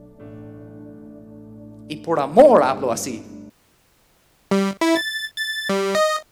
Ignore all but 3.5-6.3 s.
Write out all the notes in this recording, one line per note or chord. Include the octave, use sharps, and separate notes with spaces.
G3
E4
A6
A6
G3
D#5